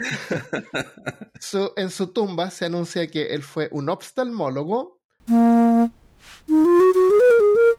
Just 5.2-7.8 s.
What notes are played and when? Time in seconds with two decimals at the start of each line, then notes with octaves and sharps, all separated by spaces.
5.29 A#3
6.49 D#4
6.65 F4
6.80 F#4
6.95 F#4
7.10 G#4
7.20 B4
7.31 A#4
7.40 G#4
7.56 A#4